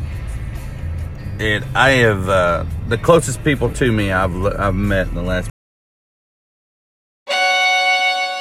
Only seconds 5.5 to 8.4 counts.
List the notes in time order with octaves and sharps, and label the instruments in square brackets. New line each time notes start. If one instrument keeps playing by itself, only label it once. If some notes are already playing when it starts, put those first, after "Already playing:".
[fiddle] C#5 F#5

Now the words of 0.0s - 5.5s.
It I have uh, the closest people to me I've I've met in the last